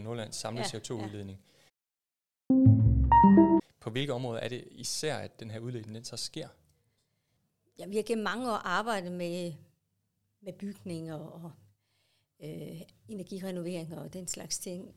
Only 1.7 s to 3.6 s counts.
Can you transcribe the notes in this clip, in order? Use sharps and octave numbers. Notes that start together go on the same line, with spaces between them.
C4
A2
C2
A#5
G3
E4